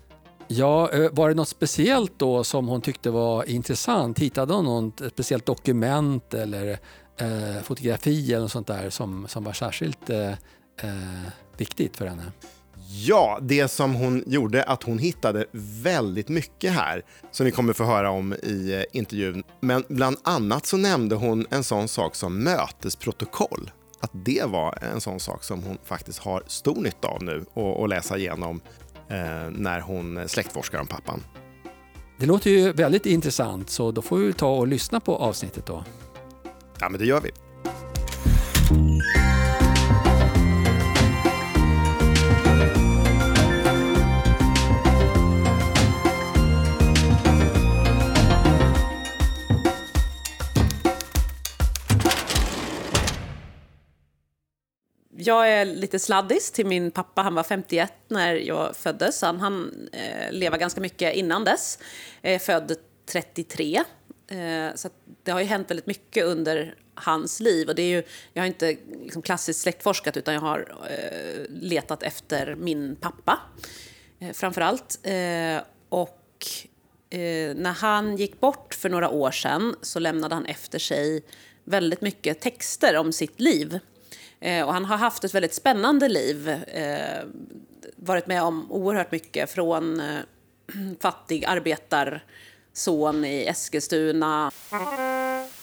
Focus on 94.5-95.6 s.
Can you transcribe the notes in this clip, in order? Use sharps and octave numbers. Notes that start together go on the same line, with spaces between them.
G#3
F#3
D4
C#4
C4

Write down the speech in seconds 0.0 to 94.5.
Ja, var det något speciellt då som hon tyckte var intressant? Hittade hon något speciellt dokument eller eh, fotografi eller något sånt där som, som var särskilt eh, eh, viktigt för henne? Ja, det som hon gjorde att hon hittade väldigt mycket här som ni kommer få höra om i eh, intervjun. Men bland annat så nämnde hon en sån sak som mötesprotokoll. Att det var en sån sak som hon faktiskt har stor nytta av nu och, läsa igenom eh, när hon släktforskar om pappan. Det låter ju väldigt intressant så då får vi ta och lyssna på avsnittet då. Ja, men det gör vi. Jag är lite sladdis till min pappa. Han var 51 när jag föddes. Han hann eh, leva ganska mycket innan dess. Eh, född 33. Eh, så det har ju hänt väldigt mycket under hans liv. Och det är ju, jag har inte liksom klassiskt släktforskat utan jag har eh, letat efter min pappa. Eh, framför allt. Eh, och eh, när han gick bort för några år sedan så lämnade han efter sig väldigt mycket texter om sitt liv. Eh, och han har haft ett väldigt spännande liv. Eh, varit med om oerhört mycket från eh, fattig arbetarson i Eskilstuna.